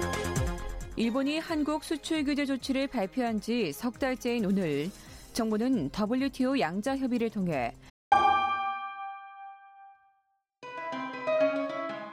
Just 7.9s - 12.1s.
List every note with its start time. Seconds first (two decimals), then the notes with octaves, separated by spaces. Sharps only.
8.12 G5 D6
10.63 B4
10.77 E4
10.92 C4
11.13 B4
11.27 D#5
11.40 C#4
11.56 C#5
11.69 E4
11.89 G#3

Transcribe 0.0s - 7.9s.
일본이 한국 수출 규제 조치를 발표한 지 석 달째인 오늘 정부는 WTO 양자 협의를 통해